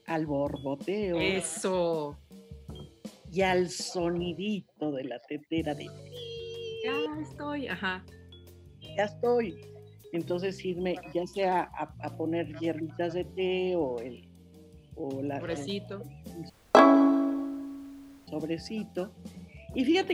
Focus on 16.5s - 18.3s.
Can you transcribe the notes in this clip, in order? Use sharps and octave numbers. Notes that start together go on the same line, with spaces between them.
C#4 E4 E5